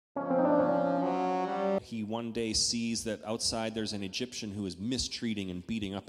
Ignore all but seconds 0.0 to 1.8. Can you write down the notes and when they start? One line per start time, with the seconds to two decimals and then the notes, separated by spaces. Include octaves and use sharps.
0.16 F3 C#4
0.30 C4
0.39 D#4
0.45 D4
0.59 C#4
1.03 F#3
1.46 G3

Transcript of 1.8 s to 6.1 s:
He one day sees that outside there's an Egyptian who is mistreating and beating up